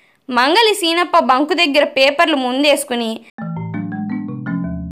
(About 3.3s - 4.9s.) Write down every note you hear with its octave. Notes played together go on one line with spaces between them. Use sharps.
E3 A3
A2
F#3 A3 D4
G#3
B3 D4
C3
F3 A3 C#4
D#2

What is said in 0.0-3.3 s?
మంగలి సీనప్ప బంకు దగ్గర పేపర్లు ముందేసుకుని